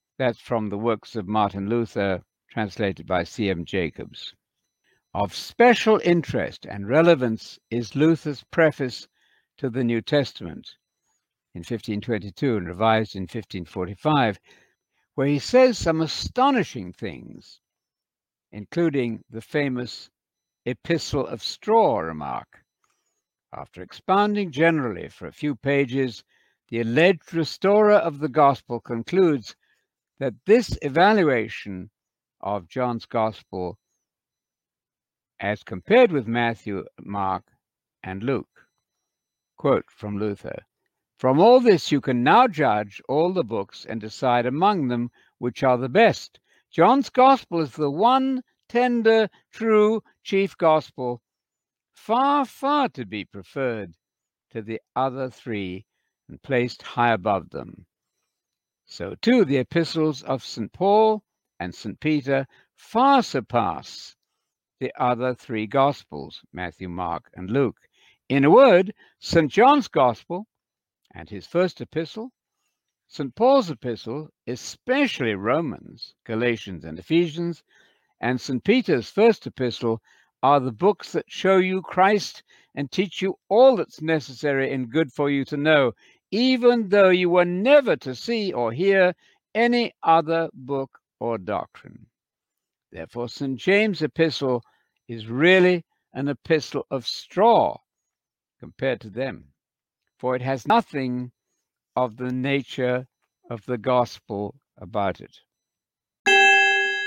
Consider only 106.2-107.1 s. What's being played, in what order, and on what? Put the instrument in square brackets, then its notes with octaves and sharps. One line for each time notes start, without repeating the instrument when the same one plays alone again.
[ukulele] G4 [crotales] G#6 C7 E7 G7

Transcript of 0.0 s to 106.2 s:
That's from the works of Martin Luther, translated by C.M. Jacobs. Of special interest and relevance is Luther's preface to the New Testament in 1522 and revised in 1545, where he says some astonishing things, including the famous Epistle of Straw remark. After expounding generally for a few pages, the alleged restorer of the gospel concludes that this evaluation of John's gospel, as compared with Matthew, Mark, and Luke, quote from Luther From all this you can now judge all the books and decide among them which are the best. John's gospel is the one tender, true chief gospel, far, far to be preferred to the other three and placed high above them. So too the epistles of St. Paul and St. Peter far surpass the other three Gospels, Matthew, Mark, and Luke. In a word, St. John's Gospel and his first epistle, St. Paul's epistle, especially Romans, Galatians, and Ephesians, and St. Peter's first epistle are the books that show you Christ and teach you all that's necessary and good for you to know even though you were never to see or hear any other book or doctrine. Therefore, St. James' epistle is really an epistle of straw compared to them, for it has nothing of the nature of the gospel about it.